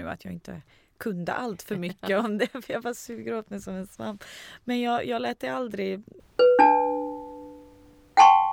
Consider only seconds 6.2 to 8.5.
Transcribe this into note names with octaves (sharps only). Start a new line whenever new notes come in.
B4
D4 A5
F#5 G5 A5 C6 C#6